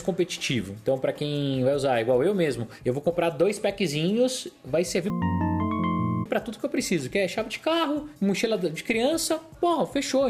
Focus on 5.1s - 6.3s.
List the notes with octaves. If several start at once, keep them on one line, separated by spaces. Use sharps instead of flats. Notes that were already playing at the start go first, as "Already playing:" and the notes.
Already playing: F3 A#3 C6
F#2 A#5
D#4 A5
A3 C6
C#6
F3 C6
A#2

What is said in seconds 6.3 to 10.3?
pra tudo que eu preciso, que é chave de carro, mochila de criança, bom, fechou,